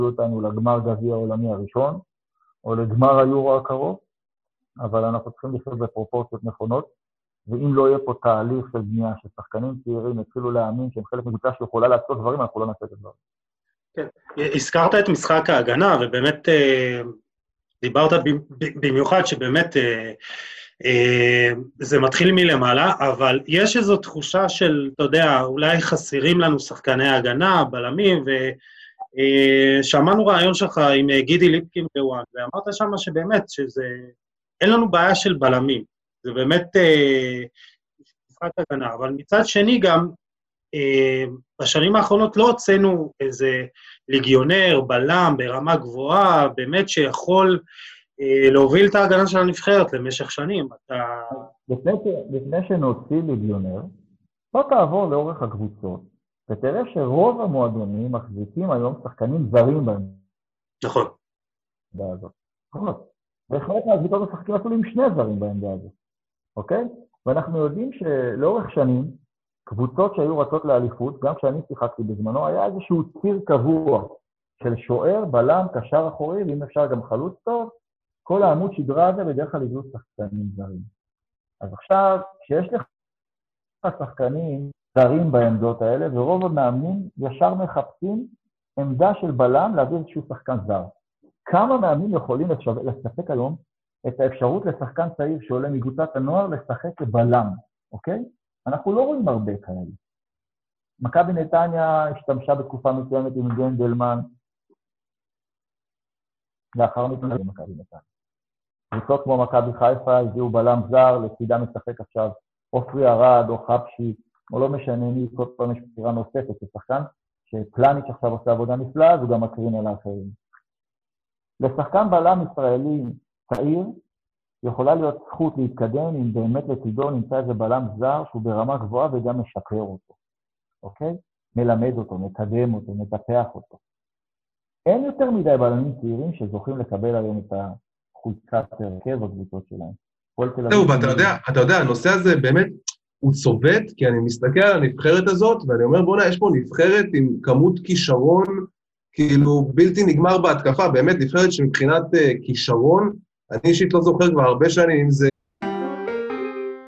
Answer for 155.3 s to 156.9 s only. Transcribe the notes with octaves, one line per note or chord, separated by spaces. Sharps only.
G3 E4
F4
C4
C#4
G4
A#3 A#4
C4 G#4
G4
G#4
G4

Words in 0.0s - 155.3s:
אותנו לגמר גביע העולמי הראשון, או לגמר היורו הקרוב, אבל אנחנו צריכים לחיות בפרופורציות נכונות, ואם לא יהיה פה תהליך של בנייה, ששחקנים צעירים יתחילו להאמין שהם חלק מקבוצה שיכולה לעשות דברים, אנחנו לא נעשה את הדברים. כן, הזכרת את משחק ההגנה, ובאמת אה, דיברת במיוחד שבאמת אה, אה, זה מתחיל מלמעלה, אבל יש איזו תחושה של, אתה יודע, אולי חסרים לנו שחקני הגנה, בלמים, ושמענו רעיון שלך עם גידי ליפקין בוואן, ואמרת שם שבאמת, שזה, אין לנו בעיה של בלמים, זה באמת משחק הגנה, אבל מצד שני גם, בשנים האחרונות לא הוצאנו איזה ליגיונר, בלם, ברמה גבוהה, באמת שיכול אה, להוביל את ההגנה של הנבחרת למשך שנים. אתה... לפני, לפני שנוציא ליגיונר, בוא תעבור לאורך הקבוצות, ותראה שרוב המועדונים מחזיקים היום שחקנים זרים בהם. נכון. הזאת. נכון. וחלק מהקבוצות משחקים אפילו עם שני זרים בעמדה הזאת, אוקיי? ואנחנו יודעים שלאורך שנים, קבוצות שהיו רצות לאליפות, גם כשאני שיחקתי בזמנו, היה איזשהו ציר קבוע של שוער, בלם, קשר אחורי, ואם אפשר גם חלוץ טוב, כל העמוד שדרה הזה בדרך כלל הביאו שחקנים זרים. אז עכשיו, כשיש לך שחקנים זרים בעמדות האלה, ורוב המאמנים ישר מחפשים עמדה של בלם להביא איזשהו שחקן זר. כמה מאמנים יכולים לספק היום את האפשרות לשחקן צעיר שעולה מקבוצת הנוער לשחק כבלם, אוקיי? אנחנו לא רואים הרבה כאלה. מכבי נתניה השתמשה בתקופה מסוימת עם גנדלמן, לאחר מכן במכבי נתניה. קבוצות כמו מכבי חיפה הביאו בלם זר, לצידה משחק עכשיו עופרי ארד או חפשי, או לא משנה מי, כל פעם יש בחירה נוספת כשחקן, שפלניץ' עכשיו עושה עבודה נפלאה, אז הוא גם מקרין על האחרים. לשחקן בלם ישראלי צעיר, יכולה להיות זכות להתקדם אם באמת לצידו נמצא איזה בלם זר שהוא ברמה גבוהה וגם משפר אותו, אוקיי? מלמד אותו, מקדם אותו, מטפח אותו. אין יותר מדי בלמים צעירים שזוכים לקבל היום את החולצת הרכב בקבוצות שלהם. זהו, ואתה יודע, אתה יודע, הנושא הזה באמת, הוא צובט, כי אני מסתכל על הנבחרת הזאת, ואני אומר, בוא'נה, יש פה נבחרת עם כמות כישרון, כאילו, בלתי נגמר בהתקפה, באמת נבחרת שמבחינת uh, כישרון, אני אישית לא זוכר כבר הרבה שנים,